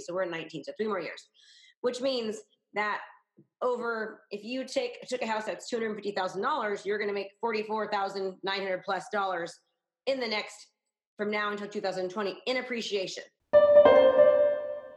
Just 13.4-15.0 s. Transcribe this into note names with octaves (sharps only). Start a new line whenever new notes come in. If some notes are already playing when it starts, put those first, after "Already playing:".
D5
D5
C5
D5